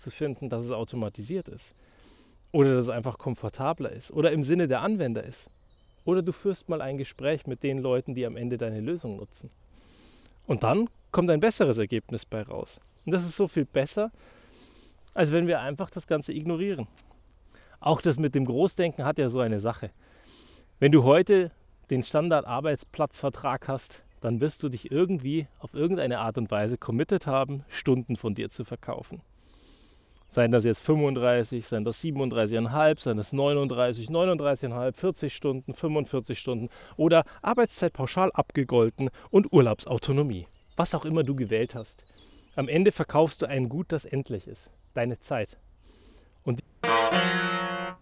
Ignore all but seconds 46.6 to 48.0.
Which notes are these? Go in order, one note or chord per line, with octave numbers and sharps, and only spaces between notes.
A2 A#3
F3 F#3 F4